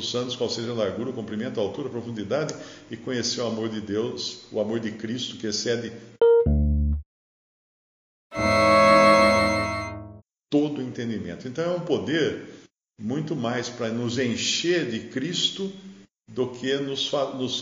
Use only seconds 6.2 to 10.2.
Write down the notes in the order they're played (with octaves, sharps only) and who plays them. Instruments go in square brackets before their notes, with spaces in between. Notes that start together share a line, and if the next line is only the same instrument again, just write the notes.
[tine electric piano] A#4
D2
[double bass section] E2 G#2 [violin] D#4 C7 [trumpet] C#5 [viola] E5 C#6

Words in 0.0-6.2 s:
os santos qual seja a largura, o comprimento, a altura, a profundidade e conhecer o amor de Deus, o amor de Cristo que excede